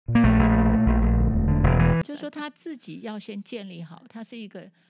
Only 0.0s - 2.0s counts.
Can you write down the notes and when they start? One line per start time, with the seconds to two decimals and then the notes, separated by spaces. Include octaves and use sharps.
0.08 A#2
0.15 A#3
0.24 A#1 A3
0.39 A#1
0.55 A#2
0.70 A#2
0.86 A#1
1.02 A#1
1.17 D2
1.32 E1
1.48 D3
1.63 E1
1.79 E3